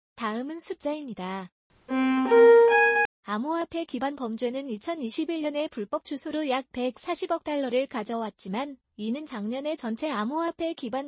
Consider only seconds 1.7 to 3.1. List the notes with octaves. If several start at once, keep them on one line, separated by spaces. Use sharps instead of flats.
C4
A#4
G#5